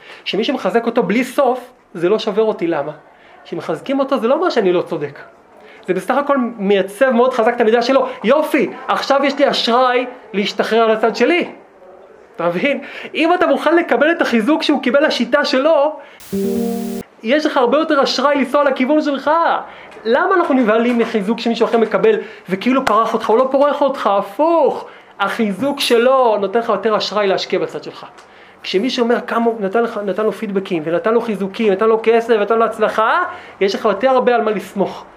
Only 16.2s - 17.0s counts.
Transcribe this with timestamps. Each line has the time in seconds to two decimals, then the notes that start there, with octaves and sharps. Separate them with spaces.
16.33 G3
16.44 A#3
16.55 A#3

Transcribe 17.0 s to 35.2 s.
יש לך הרבה יותר אשראי לנסוע לכיוון שלך. למה אנחנו נבהלים מחיזוק שמישהו אחר מקבל וכאילו פרח אותך? הוא לא פורח אותך, הפוך. החיזוק שלו נותן לך יותר אשראי להשקיע בצד שלך. כשמישהו אומר כמה הוא נתן, נתן לו פידבקים ונתן לו חיזוקים, נתן לו כסף ונתן לו הצלחה, יש לך יותר הרבה על מה לסמוך.